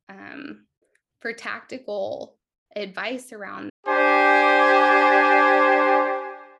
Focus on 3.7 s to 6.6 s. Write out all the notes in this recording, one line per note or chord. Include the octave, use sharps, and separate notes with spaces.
D4 G4 C5 G#5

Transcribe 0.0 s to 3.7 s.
um, for tactical advice around